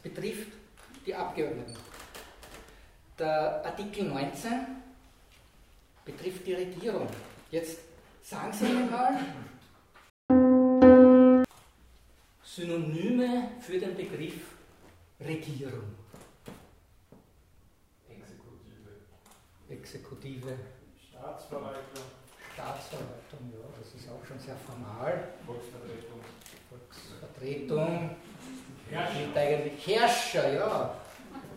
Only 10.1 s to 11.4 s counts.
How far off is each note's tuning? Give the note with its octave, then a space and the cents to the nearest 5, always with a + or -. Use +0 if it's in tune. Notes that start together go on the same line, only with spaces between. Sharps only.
C4 -35
C4 -45